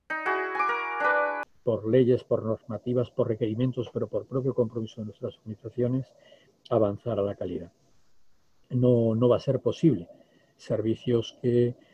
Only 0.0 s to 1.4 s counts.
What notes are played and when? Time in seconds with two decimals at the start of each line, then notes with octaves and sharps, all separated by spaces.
0.10 D#4
0.26 E4 F#4 G#4
0.55 G#5 D6
0.69 A#4
1.00 D4 B4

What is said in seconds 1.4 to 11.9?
por leyes, por normativas, por requerimientos, pero por propio compromiso de nuestras organizaciones, avanzar a la calidad. No, no va a ser posible servicios que